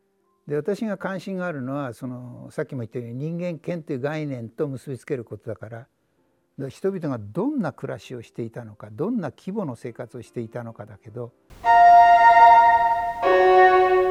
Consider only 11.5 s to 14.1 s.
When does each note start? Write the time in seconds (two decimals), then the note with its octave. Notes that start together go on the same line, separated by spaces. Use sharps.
11.64 F5 A#5
13.22 F#4 C#5